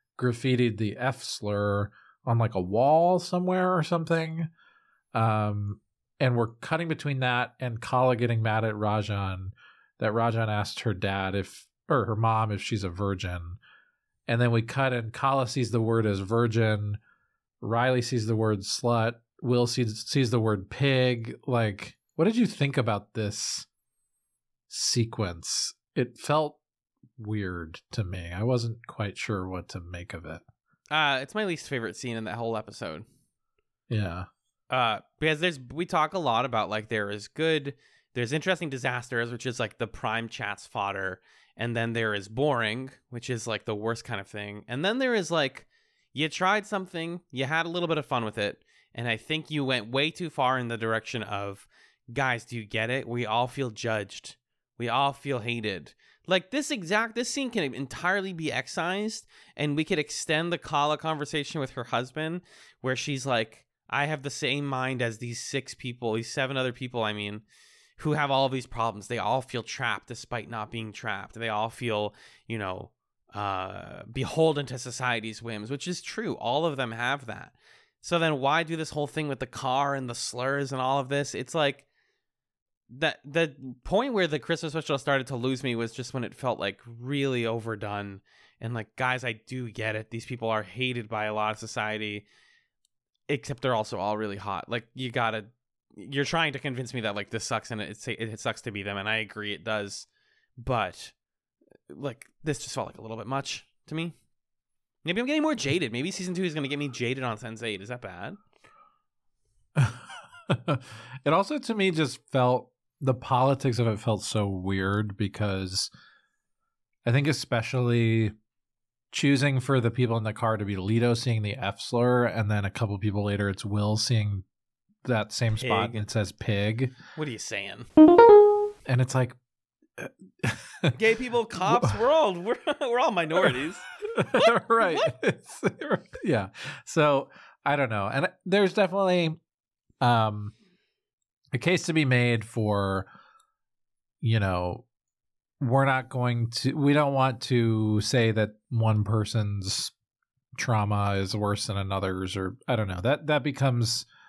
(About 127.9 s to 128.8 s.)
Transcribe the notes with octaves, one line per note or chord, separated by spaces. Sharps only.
D#4
F4
A#4
G#4